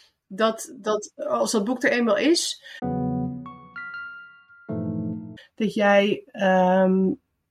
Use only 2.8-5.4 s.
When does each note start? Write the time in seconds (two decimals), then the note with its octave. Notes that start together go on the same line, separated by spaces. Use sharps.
2.82 E2 C#3 F3 F#3 B3
3.46 C#6
3.76 F6 B6
3.94 F6
4.69 G2 A#2 E3 F3 A3 D#4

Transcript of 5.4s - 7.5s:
dat jij, um,